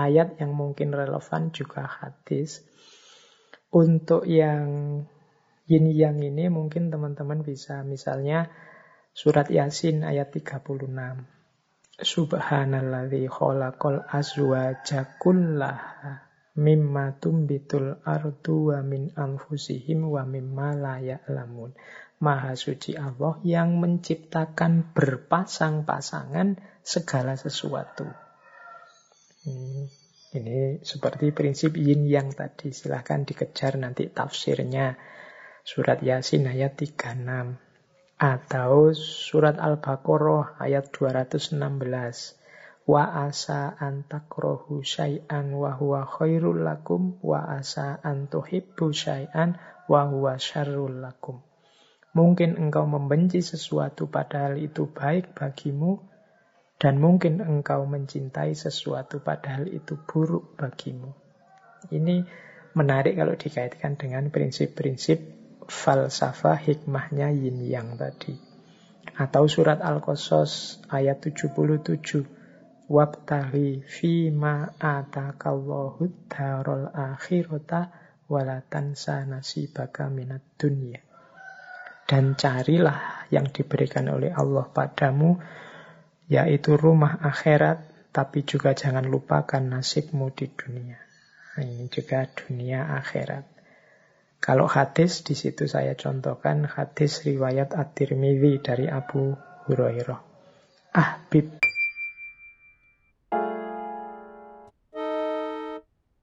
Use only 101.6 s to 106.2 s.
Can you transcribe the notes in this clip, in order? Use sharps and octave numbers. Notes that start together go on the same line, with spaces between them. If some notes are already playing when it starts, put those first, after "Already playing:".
D7
G3 A3 F4 G#4 F5
D#4 A4 D#5